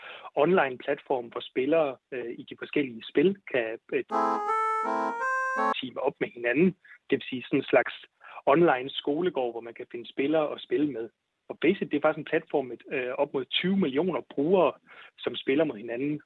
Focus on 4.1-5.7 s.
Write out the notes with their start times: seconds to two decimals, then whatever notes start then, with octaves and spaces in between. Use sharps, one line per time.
4.11 A3 C4 E4 G#4
4.47 A4
4.84 A3 C4 E4 A#4
5.20 C5
5.57 A3 C4 C#5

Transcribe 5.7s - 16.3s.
teame op med hinanden. Det vil sige sådan en slags online skolegård, hvor man kan finde spillere og spille med. Og Faceit det er faktisk en platform med øh, op mod 20 millioner brugere, som spiller mod hinanden.